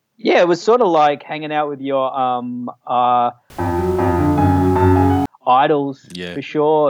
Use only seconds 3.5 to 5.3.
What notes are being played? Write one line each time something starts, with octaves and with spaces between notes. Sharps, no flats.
F2
F#3
F2
D3
F#2 G#5
F#3 G#5
F#2 A5
C#3 G#5
F#5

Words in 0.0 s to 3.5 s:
yeah, it was sort of like hanging out with your um, uh,